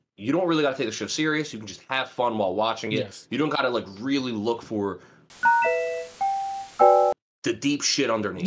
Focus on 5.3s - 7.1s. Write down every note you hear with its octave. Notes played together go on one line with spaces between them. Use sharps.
A#5 F#6
B4 E5 B6 E7
G5
F#4 B4 D5 G5 G#5 E6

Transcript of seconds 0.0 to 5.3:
you don't really got to take the show serious. You can just have fun while watching it. Yes. You don't got to like really look for